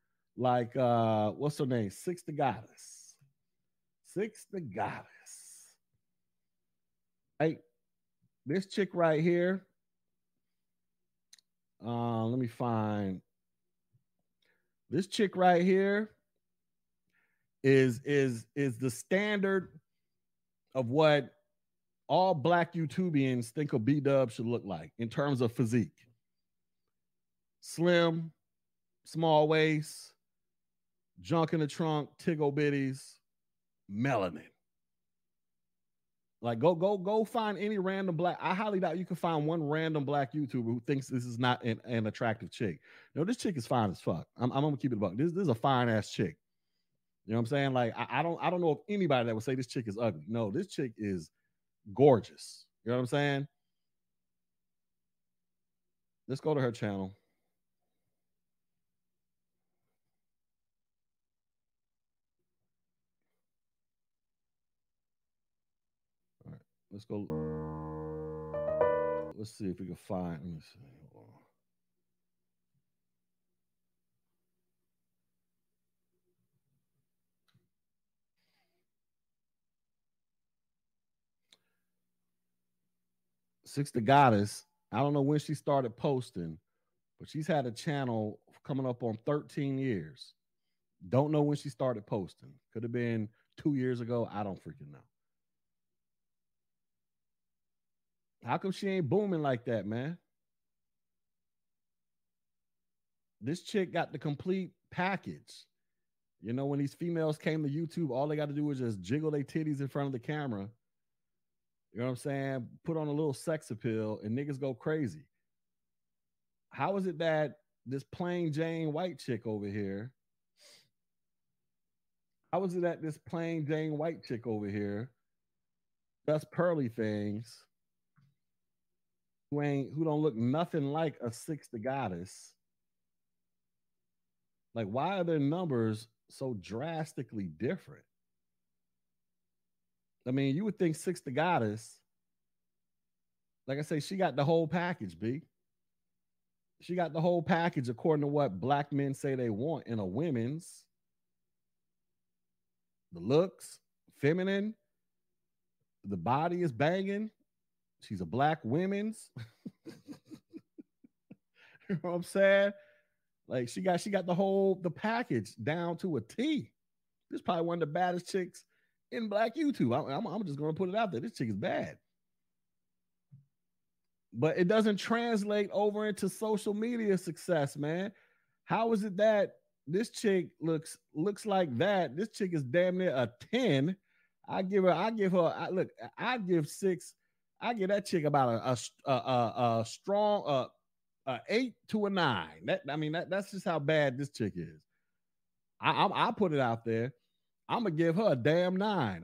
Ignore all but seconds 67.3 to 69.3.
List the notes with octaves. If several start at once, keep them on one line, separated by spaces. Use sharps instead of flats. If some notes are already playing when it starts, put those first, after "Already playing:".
Already playing: D#2 D#3
D5
D#5
B4 D5